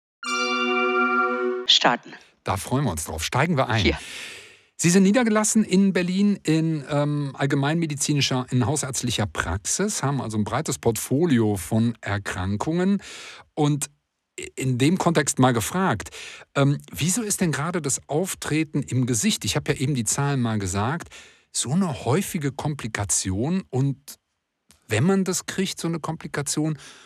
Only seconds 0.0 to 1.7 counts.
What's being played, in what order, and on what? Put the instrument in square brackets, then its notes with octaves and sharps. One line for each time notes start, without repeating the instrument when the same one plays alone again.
[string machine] B3 F#4 [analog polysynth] D6 F6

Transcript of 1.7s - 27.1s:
starten. Da freuen wir uns drauf. Steigen wir ein. Ja. Sie sind niedergelassen in Berlin in ähm, allgemeinmedizinischer, in hausärztlicher Praxis, haben also ein breites Portfolio von Erkrankungen. Und in dem Kontext mal gefragt, ähm, wieso ist denn gerade das Auftreten im Gesicht, ich habe ja eben die Zahlen mal gesagt, so eine häufige Komplikation? Und wenn man das kriegt, so eine Komplikation,